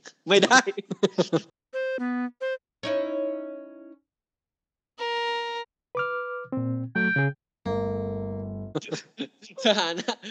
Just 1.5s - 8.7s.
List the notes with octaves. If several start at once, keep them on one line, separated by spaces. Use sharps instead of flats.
C5
B3
C5
C#4 D#4 E4
A#4
B4 D6 F6
A#2 C4
F#3 A3 G5
C#3 G#4
G1 A3 A#3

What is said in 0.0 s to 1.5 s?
ไม่ได้